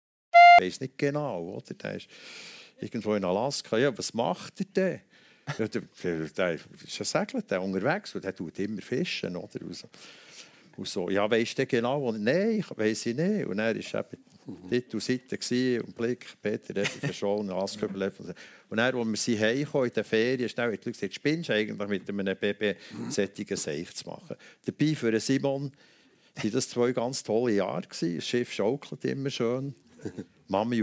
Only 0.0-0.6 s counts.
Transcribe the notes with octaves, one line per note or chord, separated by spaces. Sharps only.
F5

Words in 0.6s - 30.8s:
weiß nicht genau, oder? Der ist irgendwo in Alaska. Ja, was macht er denn? ja, der, der, ist ein Segler, der unterwegs und der tut immer fischen, oder? Und so, ja, weisst du genau? Und, Nein, ich weiss ich nicht. Und er war eben dort auf Seite und Blick, Peter hat verschollen, alles überlebt. Und dann, als wir heimkamen in den Ferien, schnell hat er gesagt, spinnst du eigentlich mit einem Baby sättigen Seich zu machen. Dabei für Simon waren das zwei ganz tolle Jahre. Gewesen. Das Schiff schaukelt immer schön. Mami